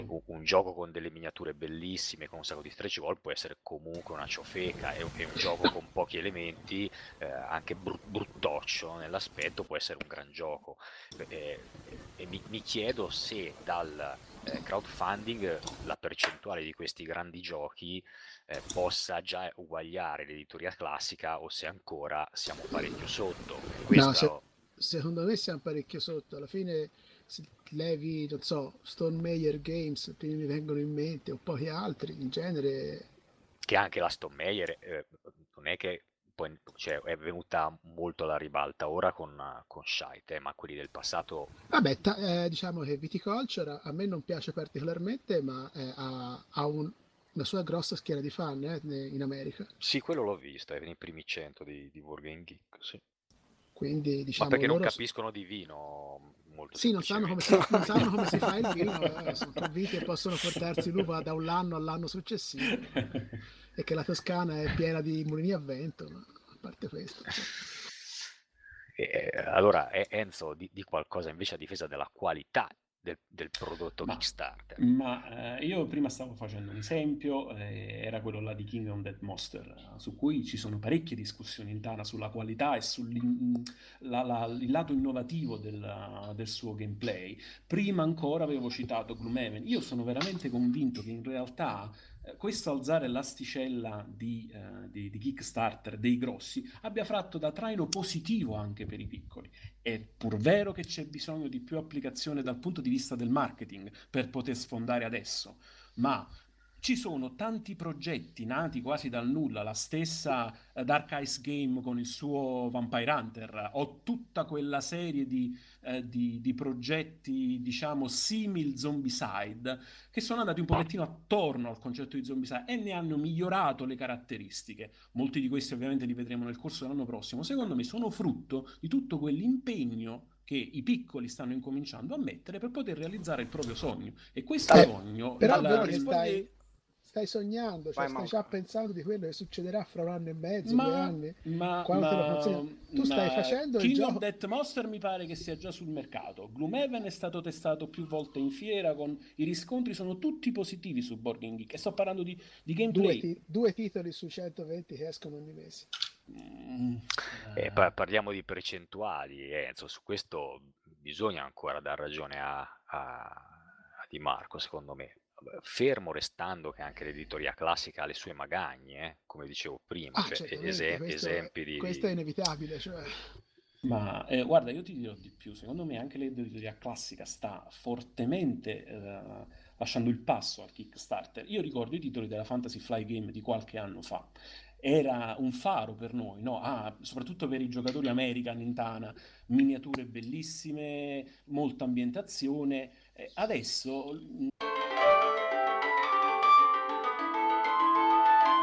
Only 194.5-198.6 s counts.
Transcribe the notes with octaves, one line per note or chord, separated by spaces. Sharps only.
A3 C5
C4
C5
G4
E5
A3 D5
A3 E5
C4
G4
A3
A3 B5
C4
D6
G4
D6
A3
A3 D6
C4
G4
A3
B3
E4
A4
B3
B3 C6
E4
A4
B3
B3 A5
E4 C6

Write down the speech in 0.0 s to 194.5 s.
un, un gioco con delle miniature bellissime, con un sacco di stretch goal, può essere comunque una ciofeca. È un, è un gioco con pochi elementi, eh, anche bru- bruttoccio nell'aspetto, può essere un gran gioco. Eh, e mi, mi chiedo se dal eh, crowdfunding la percentuale di questi grandi giochi eh, possa già uguagliare l'editoria classica o se ancora siamo parecchio sotto. Questo- se- Secondo me siamo parecchio sotto. Alla fine, se levi, non so, Stone Meyer Games, che mi vengono in mente, o pochi altri, in genere che anche la Stone Meyer eh, non è che poi, cioè, è venuta molto alla ribalta ora con, con Shite, eh, ma quelli del passato Vabbè, ta- eh, diciamo che Viticulture a me non piace particolarmente, ma eh, ha, ha un- una sua grossa schiera di fan eh, in America. Sì, quello l'ho visto, è nei primi 100 di, di Wargame Geek, sì. Quindi, Ma diciamo, perché non capiscono di vino molto Sì, non sanno, come si, non sanno come si fa il vino, eh, sono convinti che possono portarsi l'uva da un anno all'anno successivo e che la Toscana è piena di mulini a vento, ma a parte questo. insomma. Eh, allora, Enzo, di, di qualcosa invece a difesa della qualità del, del prodotto Ma- Kickstarter. Ma eh, io prima stavo facendo un esempio, eh, era quello là di Kingdom Dead Monster, eh, su cui ci sono parecchie discussioni in Tana sulla qualità e sul lato innovativo del, del suo gameplay. Prima ancora avevo citato Gloomhaven. Io sono veramente convinto che in realtà questo alzare l'asticella di, eh, di- di Kickstarter dei grossi abbia fatto da traino positivo anche per i piccoli. È pur vero che c'è bisogno di più applicazione dal punto di vista del marketing per poter sfondare adesso, ma ci sono tanti progetti nati quasi dal nulla, la stessa eh, Dark Ice Game con il suo Vampire Hunter, o tutta quella serie di, eh, di- di progetti, diciamo, simil Zombicide, che sono andati un pochettino attorno al concetto di Zombicide e ne hanno migliorato le caratteristiche. Molti di questi ovviamente li vedremo nel corso dell'anno prossimo. Secondo me sono frutto di tutto quell'impegno che i piccoli stanno incominciando a mettere per poter realizzare il proprio sogno. E questo Eh, sogno... Però che rispondi- stai, stai sognando, cioè Vai, stai già pensando di quello che succederà fra un anno e mezzo, Ma, due anni. ma, ma- tu stai ma facendo il King gioco- of Death Monster mi pare che sia già sul mercato. Gloomhaven è stato testato più volte in fiera, con... i riscontri sono tutti positivi su Board Game Geek. E sto parlando di, di Due, gameplay. ti- due titoli su 120 che escono ogni mese. Mm, Eh, eh, pa- parliamo di percentuali, Enzo, su questo bisogna ancora dar ragione a, a- a Di Marco, secondo me. Fermo restando che anche l'editoria classica ha le sue magagne, eh, come dicevo prima, Ah, cioè, certamente, ese- questo, esempi di... questo è inevitabile. Cioè. Ma eh, guarda, io ti dirò di più, secondo me anche l'editoria classica sta fortemente eh, lasciando il passo al Kickstarter. Io ricordo i titoli della Fantasy Fly Game di qualche anno fa. Era un faro per noi, no? Ah, soprattutto per i giocatori American in Tana, miniature bellissime, molta ambientazione. Adesso